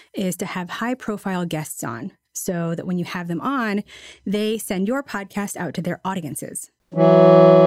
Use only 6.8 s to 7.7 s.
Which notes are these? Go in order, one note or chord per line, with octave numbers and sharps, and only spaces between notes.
E3 F#3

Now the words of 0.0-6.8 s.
is to have high profile guests on so that when you have them on, they send your podcast out to their audiences.